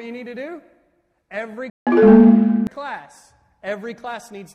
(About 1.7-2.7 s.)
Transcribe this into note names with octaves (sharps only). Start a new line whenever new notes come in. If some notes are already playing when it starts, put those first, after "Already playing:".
B3
F4
A4
G#3
A#3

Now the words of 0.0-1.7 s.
you need to do? Every